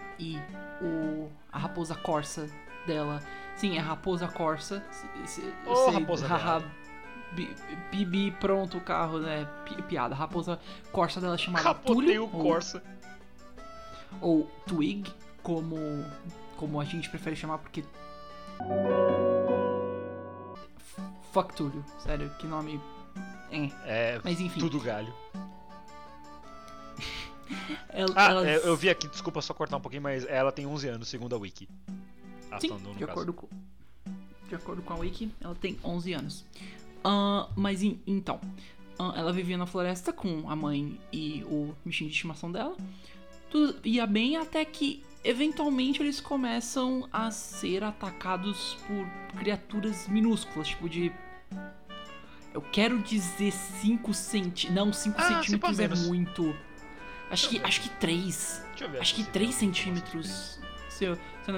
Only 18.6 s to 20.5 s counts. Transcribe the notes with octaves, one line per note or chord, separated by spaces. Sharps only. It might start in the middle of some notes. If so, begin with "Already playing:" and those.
Already playing: G1 F#5
G2 D5
B4
C#5
G1 C#5
G1 B4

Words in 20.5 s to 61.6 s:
Fuck Túlio, sério, que nome. É. É, Mas enfim. tudo galho. El- Ah, elas- é, eu vi aqui, desculpa só cortar um pouquinho, mas ela tem 11 anos, segundo a Wiki. Ah, Sim, de caso. acordo, com, de acordo com a Wiki, ela tem 11 anos. Ah, mas em- então, ah, ela vivia na floresta com a mãe e o bichinho de estimação dela. Tudo ia bem até que, eventualmente, eles começam a ser atacados por criaturas minúsculas, tipo de... Eu quero dizer 5 centímetros... Não, 5 Ah, centímetros é muito... Acho que, acho que 3. Deixa eu ver Acho que se 3 tem alguma centímetros, se eu, se eu não